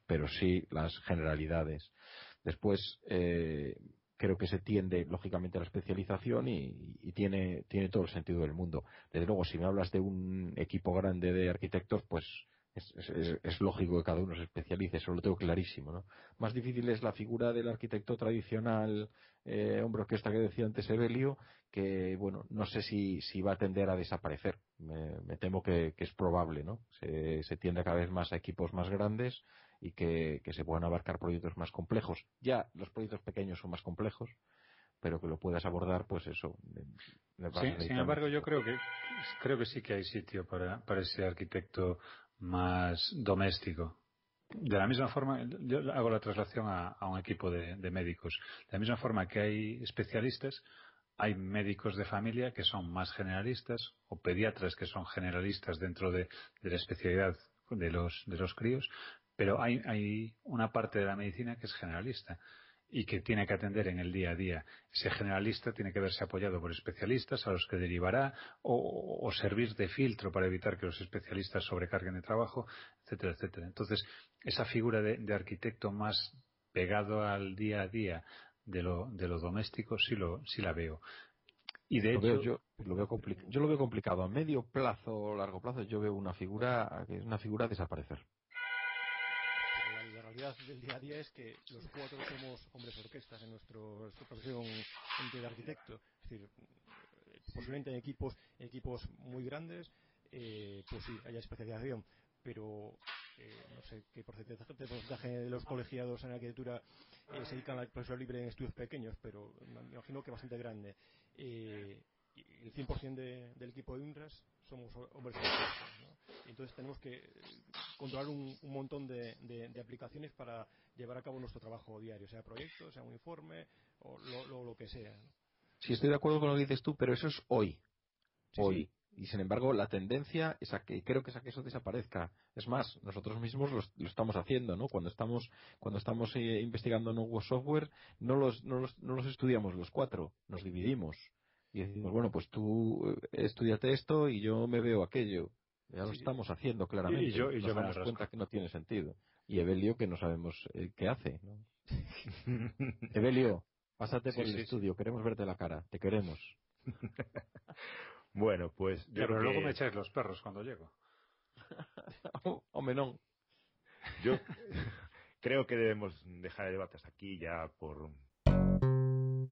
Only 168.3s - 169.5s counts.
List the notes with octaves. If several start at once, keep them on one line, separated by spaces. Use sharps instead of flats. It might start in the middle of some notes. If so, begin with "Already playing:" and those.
F#1 F#3
C3